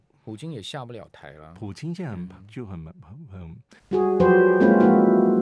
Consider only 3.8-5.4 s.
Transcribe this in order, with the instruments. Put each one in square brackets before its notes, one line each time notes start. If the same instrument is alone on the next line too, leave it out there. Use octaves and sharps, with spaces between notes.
[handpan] G3 F#4 G#4
F3 F#3 F#4 G4 B4 C5
G#3 A#3 C4 C#4 F4 B4
F3 G#3 A#3 E4 F#4